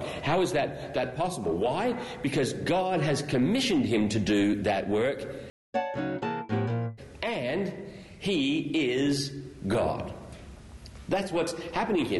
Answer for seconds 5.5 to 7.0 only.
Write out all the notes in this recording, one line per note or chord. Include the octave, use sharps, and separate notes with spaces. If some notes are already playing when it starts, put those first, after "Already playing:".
C#5 D5 F#5 A5
D2 C#3 F#3 D#4
C3 E3 A#3 G#4 A5
A2 F3 B3 E4 G4
A#2 F3